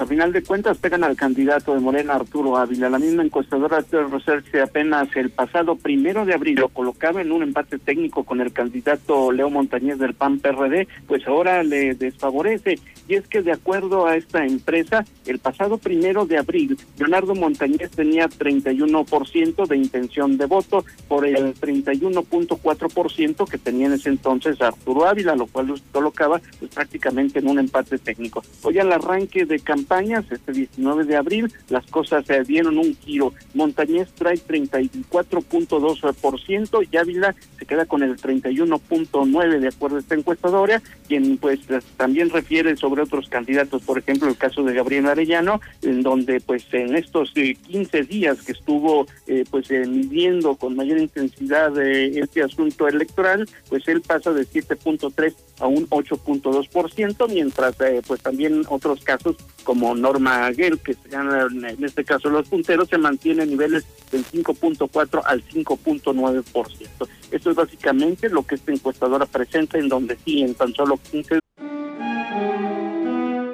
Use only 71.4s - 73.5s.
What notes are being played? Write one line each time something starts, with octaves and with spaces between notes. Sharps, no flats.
D4
A#3 G#5
G#3 G4
E4
B3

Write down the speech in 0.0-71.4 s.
A final de cuentas pegan al candidato de Morena, Arturo Ávila. La misma encuestadora de Research apenas el pasado primero de abril lo colocaba en un empate técnico con el candidato Leo Montañez del PAN PRD, pues ahora le desfavorece. Y es que de acuerdo a esta empresa, el pasado primero de abril, Leonardo Montañez tenía 31% de intención de voto por el 31.4% que tenía en ese entonces Arturo Ávila, lo cual lo colocaba pues, prácticamente en un empate técnico. Hoy al arranque de campañas, este 19 de abril, las cosas se dieron un giro. Montañez trae 34.2% y Ávila se queda con el 31.9% de acuerdo a esta encuestadora, quien pues también refiere sobre otros candidatos, por ejemplo el caso de Gabriel Arellano, en donde pues en estos 15 eh, días que estuvo eh, pues eh, midiendo con mayor intensidad este asunto electoral, pues él pasa de 7.3 a un 8.2%, mientras eh, pues también otros casos como Norma Aguel, que se gana en este caso los punteros, se mantiene niveles del 5.4 al 5.9%. Esto es básicamente lo que esta encuestadora presenta, en donde sí, en tan solo 15